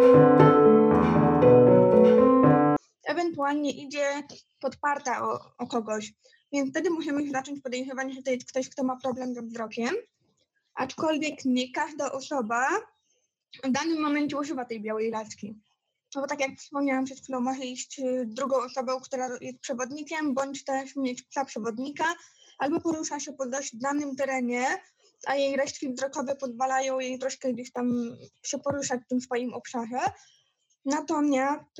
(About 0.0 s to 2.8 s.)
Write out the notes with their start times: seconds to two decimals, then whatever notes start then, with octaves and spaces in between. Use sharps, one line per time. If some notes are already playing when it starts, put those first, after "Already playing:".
Already playing: C4 B4
0.14 D3
0.39 D3 A4
0.65 A3
0.91 E2
1.15 D3
1.41 B2 B4
1.67 F#3
1.92 A3 B4
2.18 C4
2.43 D3